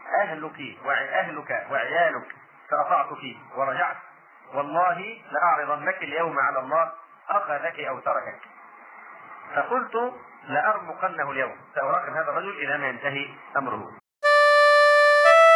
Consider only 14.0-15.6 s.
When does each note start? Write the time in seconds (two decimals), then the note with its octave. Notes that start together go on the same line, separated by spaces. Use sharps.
14.24 D5
15.25 E5